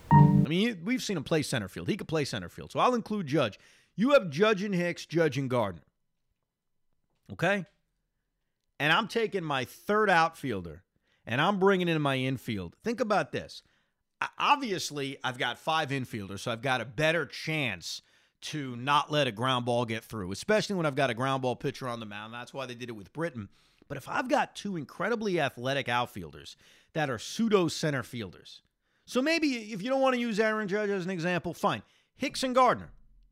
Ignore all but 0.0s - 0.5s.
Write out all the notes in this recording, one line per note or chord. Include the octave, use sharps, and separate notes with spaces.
F2 D3 G3 A#5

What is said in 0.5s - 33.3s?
I mean, we've seen him play center field. He could play center field. So I'll include Judge. You have Judge and Hicks, Judge and Gardner. Okay? And I'm taking my third outfielder and I'm bringing in my infield. Think about this. Obviously, I've got five infielders, so I've got a better chance to not let a ground ball get through, especially when I've got a ground ball pitcher on the mound. That's why they did it with Britton. But if I've got two incredibly athletic outfielders that are pseudo center fielders, so maybe if you don't want to use Aaron Judge as an example, fine. Hicks and Gardner,